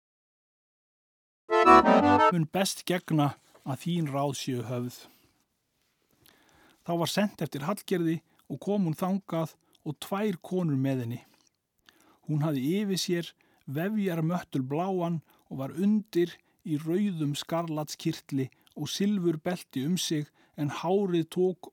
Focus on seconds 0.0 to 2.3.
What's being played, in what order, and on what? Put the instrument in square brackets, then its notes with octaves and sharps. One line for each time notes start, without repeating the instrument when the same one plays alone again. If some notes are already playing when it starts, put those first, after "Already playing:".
[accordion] F4 A4 E5
D2 B3 E4 F#4 D5 E6
F#3 G3 A3 B3 C4 D#4
G2 B3 D4
D#4 A4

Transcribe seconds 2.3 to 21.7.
mun best gegna að þín ráð séu höfð. Þá var sendt eftir hallgerði og kom hún þangað og tvær konur með henni. Hún hafi yfir sér vefjar möttul bláan og var undir í rauðum skarlatskirtli og silfur belti um sig en hárið tók